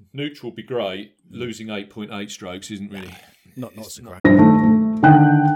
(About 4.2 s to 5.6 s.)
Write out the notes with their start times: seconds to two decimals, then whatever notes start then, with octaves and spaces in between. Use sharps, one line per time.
4.24 G2 F3 C5 A#6
4.37 D#3 A3
4.63 A3
5.03 D3 D#3 G5 F#6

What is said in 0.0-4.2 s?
Neutral would be great. Losing eight point eight strokes isn't really not not so not- great.